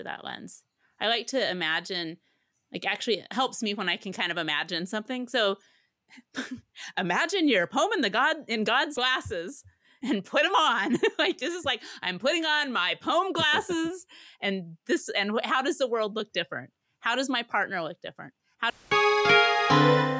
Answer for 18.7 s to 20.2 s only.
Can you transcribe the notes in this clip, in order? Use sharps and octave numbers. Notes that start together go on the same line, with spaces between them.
G#4 C#5 G#5 D#6
A#4 F5
D3 C4 B4 A6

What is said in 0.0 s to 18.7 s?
that lens? I like to imagine, like, actually, it helps me when I can kind of imagine something. So imagine your poem in the God in God's glasses and put them on. like this is like I'm putting on my poem glasses and this and how does the world look different? How does my partner look different? How